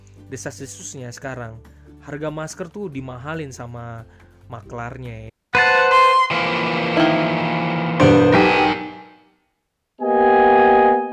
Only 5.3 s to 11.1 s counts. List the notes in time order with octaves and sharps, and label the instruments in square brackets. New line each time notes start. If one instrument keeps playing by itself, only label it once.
[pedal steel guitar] B4 C5 A5 [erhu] F#5
[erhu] C6
[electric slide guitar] E3 F3 A#3
[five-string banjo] D#3 E4
[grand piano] E1 G2 [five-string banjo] G3 B3 [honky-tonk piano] C5 D7
[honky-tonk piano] B1 G4 [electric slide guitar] A#4 G#5 [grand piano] B6
[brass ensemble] A#3 B3 G4 D#5 G#5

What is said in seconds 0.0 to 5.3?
desas-desusnya sekarang harga masker tuh dimahalin sama maklarnya